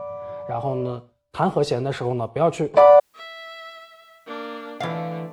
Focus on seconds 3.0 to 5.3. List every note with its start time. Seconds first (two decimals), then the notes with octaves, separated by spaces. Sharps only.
3.15 E5
4.26 A#3 D4
4.80 D3 E3 A3 F5